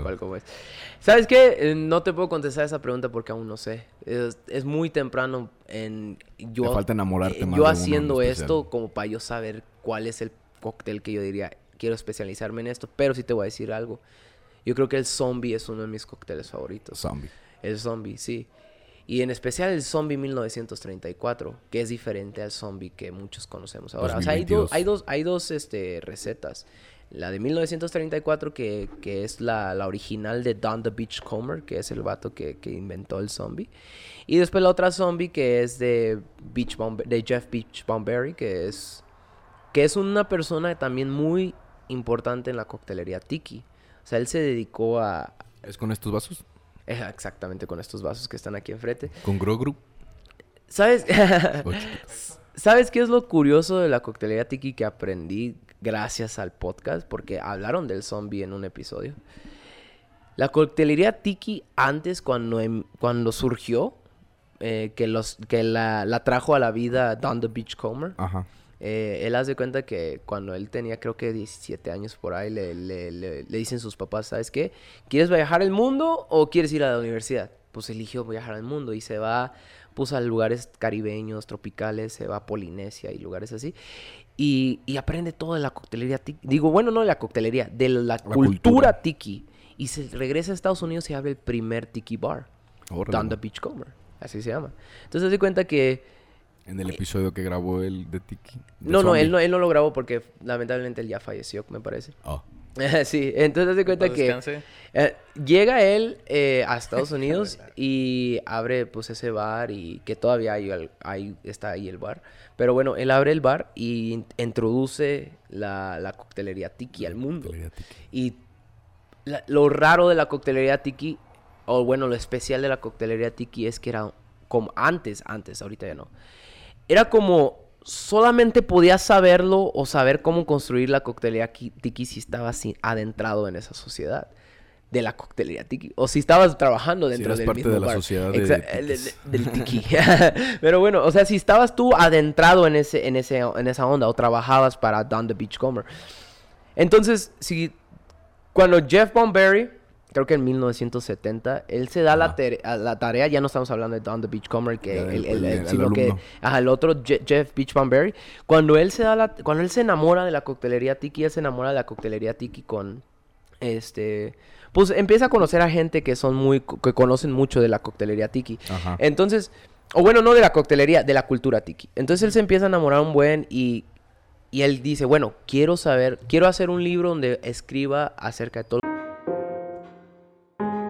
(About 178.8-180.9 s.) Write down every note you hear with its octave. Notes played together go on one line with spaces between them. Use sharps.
D#4
F3
G#3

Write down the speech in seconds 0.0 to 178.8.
cual como es. ¿Sabes qué? Eh, no te puedo contestar esa pregunta porque aún no sé. Es, es muy temprano en yo. Te falta enamorarte eh, más Yo de uno en haciendo esto como para yo saber cuál es el cóctel que yo diría quiero especializarme en esto. Pero sí te voy a decir algo. Yo creo que el zombie es uno de mis cócteles favoritos. Zombie. El zombie, sí. Y en especial el zombie 1934, que es diferente al zombie que muchos conocemos ahora. O sea, hay, 2022. dos hay dos, hay dos este, recetas. La de 1934, que, que es la, la original de Don the Beachcomber, que es el vato que, que inventó el zombie. Y después la otra zombie, que es de, Beach Bomb- de Jeff Beach Bomberry, que es, que es una persona también muy importante en la coctelería tiki. O sea, él se dedicó a... ¿Es con estos vasos? eh, Exactamente con estos vasos que están aquí enfrente. ¿Con Grogru? ¿Sabes? ¿Sabes qué es lo curioso de la coctelería tiki que aprendí gracias al podcast? Porque hablaron del zombie en un episodio. La coctelería tiki antes, cuando, em- cuando surgió, eh, que, los, que la, la trajo a la vida Don the Beachcomber, Ajá. eh, él hace cuenta que cuando él tenía creo que 17 años por ahí, le, le- le- le dicen sus papás, ¿sabes qué? ¿Quieres viajar al mundo o quieres ir a la universidad? Pues eligió viajar al mundo y se va pues a lugares caribeños, tropicales, se va a Polinesia y lugares así. Y, y aprende todo de la coctelería tiki. Digo, bueno, no de la coctelería, de la, cultura, cultura. tiki. Y se regresa a Estados Unidos y abre el primer tiki bar. Don the. Beachcomber. Así se llama. Entonces se cuenta que... En el episodio que grabó él de Tiki. de No, no, él no, él no lo grabó porque lamentablemente él ya falleció, me parece. Ah. sí, entonces se cuenta que descanse. eh, llega él eh, a Estados Unidos y abre pues ese bar y que todavía hay, hay- está ahí el bar. Pero bueno, él abre el bar y in- introduce la, la coctelería tiki al mundo. Tiki. Y la- lo raro de la coctelería tiki, o bueno, lo especial de la coctelería tiki es que era como antes, antes, ahorita ya no. Era como solamente podías saberlo o saber cómo construir la coctelería ki- tiki si estabas adentrado en esa sociedad de la coctelería tiki o si estabas trabajando dentro eras del parte mismo de la bar. sociedad de del tiki. Pero bueno, o sea, si estabas tú adentrado en ese en ese en esa onda o trabajabas para Don the Beachcomber. Entonces, si cuando Jeff Bomberry, creo que en 1970, él se da la, tarea, ya no estamos hablando de Don the Beachcomber, que el, el- el- sino que ajá, el otro Je- Jeff Beach Bomberry, cuando él se da la, cuando él se enamora de la coctelería tiki, él se enamora de la coctelería tiki con este, pues empieza a conocer a gente que son muy, que conocen mucho de la coctelería tiki. Ajá. Entonces, o bueno, no de la coctelería, de la cultura tiki. Entonces él se empieza a enamorar un buen y, y él dice, bueno, quiero saber, quiero hacer un libro donde escriba acerca de todos